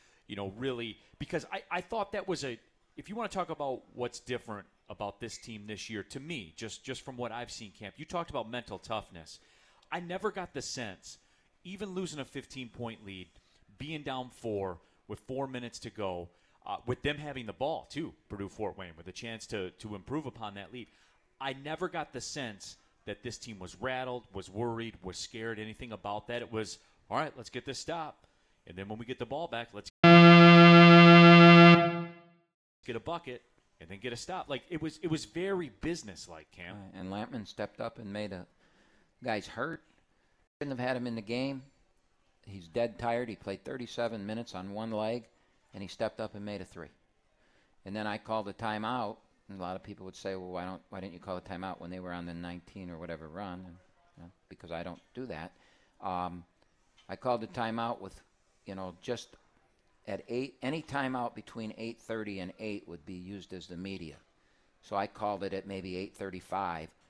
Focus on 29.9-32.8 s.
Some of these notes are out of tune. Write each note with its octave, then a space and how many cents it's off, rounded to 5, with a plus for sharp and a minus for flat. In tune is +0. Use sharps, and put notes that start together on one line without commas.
F3 -40